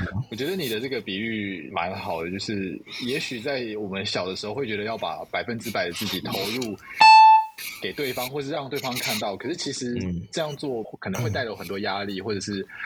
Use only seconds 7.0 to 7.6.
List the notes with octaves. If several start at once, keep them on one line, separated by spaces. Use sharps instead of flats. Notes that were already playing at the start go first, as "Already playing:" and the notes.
A5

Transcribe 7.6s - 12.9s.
给对方，或是让对方看到，可是其实这样做可能会带有很多压力，或者是